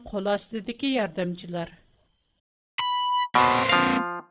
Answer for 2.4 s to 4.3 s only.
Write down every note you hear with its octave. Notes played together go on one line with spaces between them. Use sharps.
B5
B2 A#3 C4
F3 F5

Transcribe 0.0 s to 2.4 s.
qo'l астыдагы yordamchilar.